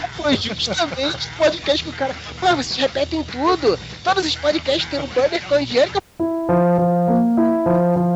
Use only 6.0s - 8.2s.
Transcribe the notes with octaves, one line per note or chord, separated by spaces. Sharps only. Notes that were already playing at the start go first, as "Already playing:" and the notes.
E4
F3
F3
A#3
E4
F3
F3